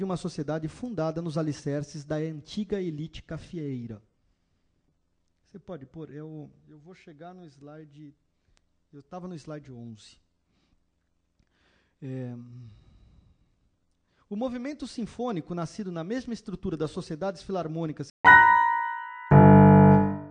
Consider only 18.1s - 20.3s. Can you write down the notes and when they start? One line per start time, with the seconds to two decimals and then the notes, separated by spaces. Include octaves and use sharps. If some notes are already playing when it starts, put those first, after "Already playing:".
18.25 A#5 B5 F#6 A#6
19.31 G1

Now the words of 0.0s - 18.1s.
de uma sociedade fundada nos alicerces da antiga elite cafieira. Você pode pôr, eu, eu vou chegar no slide. Eu estava no slide 11. É, o movimento sinfônico, nascido na mesma estrutura das sociedades filarmônicas